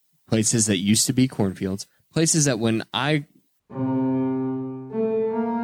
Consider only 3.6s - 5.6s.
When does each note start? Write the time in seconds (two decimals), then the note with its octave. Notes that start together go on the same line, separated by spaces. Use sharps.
3.71 C3
4.91 A3
5.32 A#3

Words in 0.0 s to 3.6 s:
places that used to be cornfields, places that when I